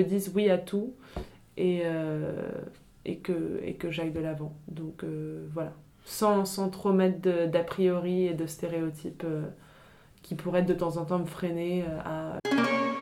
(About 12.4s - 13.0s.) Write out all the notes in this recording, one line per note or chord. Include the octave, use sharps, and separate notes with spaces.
G#4
C#4
A#3
C#5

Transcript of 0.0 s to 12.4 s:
dise oui à tout et, euh, et que, et que j'aille de l'avant. Donc euh, voilà, sans, sans trop mettre d'a priori et de stéréotypes qui pourraient de temps en temps me freiner à